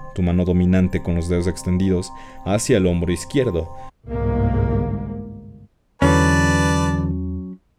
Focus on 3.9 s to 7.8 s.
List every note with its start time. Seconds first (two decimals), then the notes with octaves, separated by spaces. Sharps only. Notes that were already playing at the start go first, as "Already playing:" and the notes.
4.07 G1 C2 G#2 G#3 A#3
6.02 E2 D3 E3 F#3 C#4 B4 D5 A5